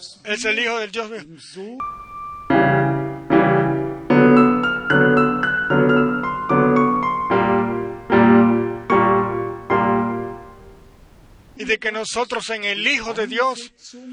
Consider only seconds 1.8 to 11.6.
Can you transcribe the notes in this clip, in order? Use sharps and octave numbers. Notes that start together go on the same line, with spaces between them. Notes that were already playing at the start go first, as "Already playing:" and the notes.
Already playing: D6
C#3 E3 G3
C#3 E3 G3
D3 F#3 B3
E6
F6
D3 F#3 B3 F#6
E6
F#6
D3 F#3 B3 F6
F6
E6
C6
D3 F#3 B3 D6
C#6
C6
A#2 G3 A#3
A#2 G3 A#3
A#2 G3 A#3 C#6
A#2 G3 A#3 C6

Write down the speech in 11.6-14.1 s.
Y de que nosotros en el Hijo de Dios